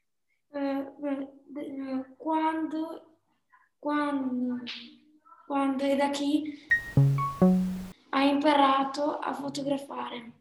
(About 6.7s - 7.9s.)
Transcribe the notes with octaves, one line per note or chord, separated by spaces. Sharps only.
A#6
C#3
C#6
F#3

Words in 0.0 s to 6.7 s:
Quando, quando, quando e da chi